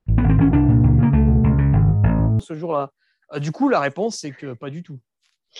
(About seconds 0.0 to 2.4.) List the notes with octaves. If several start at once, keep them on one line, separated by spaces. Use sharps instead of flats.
A1
B3
G#1
C4
G#1 C#4
C2 D4
A#2
C#2
C#3 A#3
C#2 A3
B2
C#2
C#3
G#1
G#2
A1
A2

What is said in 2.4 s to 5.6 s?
ce jour-là? Du coup, la réponse, c'est que pas du tout.